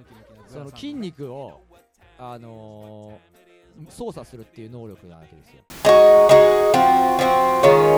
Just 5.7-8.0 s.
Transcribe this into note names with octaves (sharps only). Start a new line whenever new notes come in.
G#3 D#4 F#4
G#3 D#4 F#4
F3 C4 F#4
F3 C4 F#4
D#3 G#3 C#4 F4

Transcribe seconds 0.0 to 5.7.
ムキムキその筋肉をあのー操作するっていう能力なわけですよ。